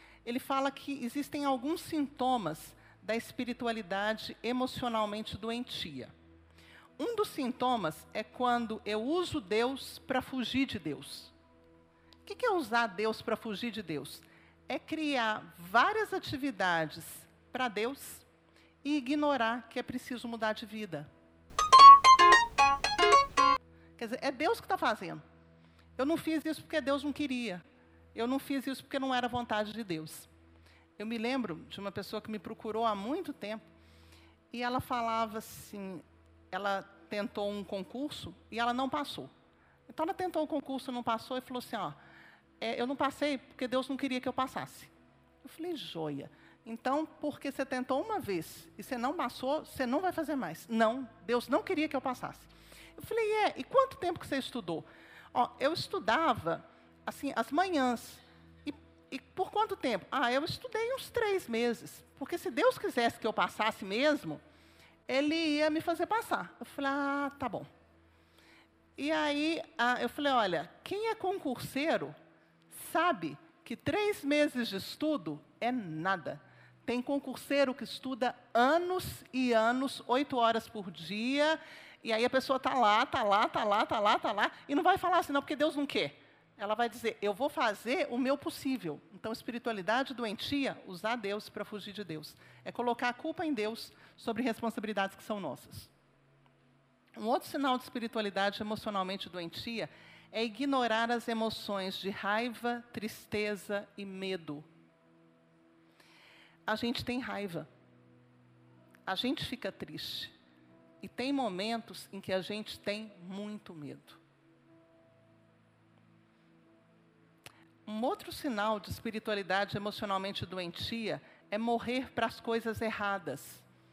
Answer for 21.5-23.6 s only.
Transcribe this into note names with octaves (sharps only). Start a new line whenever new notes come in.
D#6
C6
C#4 C#6
C6
F4 G#4
A#5
C#4 G#5
G#5
F4 G#4
C#5
C#4 C5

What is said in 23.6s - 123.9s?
Quer dizer, é Deus que está fazendo. Eu não fiz isso porque Deus não queria. Eu não fiz isso porque não era vontade de Deus. Eu me lembro de uma pessoa que me procurou há muito tempo e ela falava assim, ela tentou um concurso e ela não passou. Então ela tentou o um concurso, não passou e falou assim, ó, é, eu não passei porque Deus não queria que eu passasse. Eu falei, joia. Então, porque você tentou uma vez e você não passou, você não vai fazer mais. Não, Deus não queria que eu passasse. Eu falei, é, e quanto tempo que você estudou? Ó, eu estudava, assim, as manhãs. E, e por quanto tempo? Ah, eu estudei uns três meses. Porque se Deus quisesse que eu passasse mesmo, Ele ia me fazer passar. Eu falei, ah, tá bom. E aí, ah, eu falei, olha, quem é concurseiro sabe que três meses de estudo é nada. Tem concurseiro que estuda anos e anos, oito horas por dia, e aí a pessoa está lá, está lá, está lá, está lá, está lá, e não vai falar assim, não, porque Deus não quer. Ela vai dizer, eu vou fazer o meu possível. Então, espiritualidade doentia, usar Deus para fugir de Deus. É colocar a culpa em Deus sobre responsabilidades que são nossas. Um outro sinal de espiritualidade emocionalmente doentia é ignorar as emoções de raiva, tristeza e medo a gente tem raiva. A gente fica triste. E tem momentos em que a gente tem muito medo. Um outro sinal de espiritualidade emocionalmente doentia é morrer para as coisas erradas.